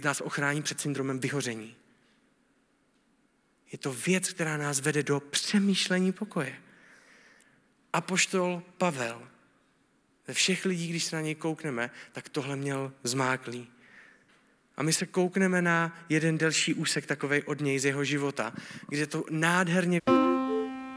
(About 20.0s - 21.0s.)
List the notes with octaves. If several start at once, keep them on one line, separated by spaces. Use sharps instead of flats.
C4 F4
D#4
F4
A4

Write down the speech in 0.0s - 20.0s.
nás ochrání před syndromem vyhoření. Je to věc, která nás vede do přemýšlení pokoje. Apoštol Pavel, ze všech lidí, když se na něj koukneme, tak tohle měl zmáklý. A my se koukneme na jeden delší úsek takovej od něj z jeho života, kde to nádherně